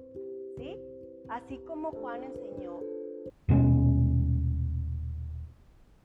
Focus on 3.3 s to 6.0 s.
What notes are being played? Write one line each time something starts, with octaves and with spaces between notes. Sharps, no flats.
D#1 B2 G#3 C#4